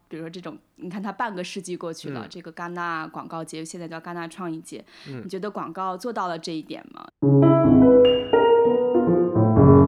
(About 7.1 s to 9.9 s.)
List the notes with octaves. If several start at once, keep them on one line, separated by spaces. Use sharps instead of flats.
C#3
E4
G#1
B4
F7
A#4
B3
F4
F3
A2
F#1